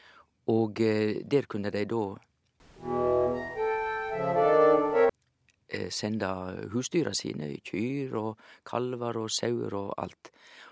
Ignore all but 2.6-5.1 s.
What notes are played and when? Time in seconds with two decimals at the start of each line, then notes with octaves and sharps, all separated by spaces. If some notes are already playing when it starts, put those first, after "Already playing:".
2.77 E2 B2 E3
3.34 A#5
3.56 A4 G5
4.11 C#3 F3 E5
4.34 D#3 D4 A4 D5
4.93 C4 A#4 C#5 E5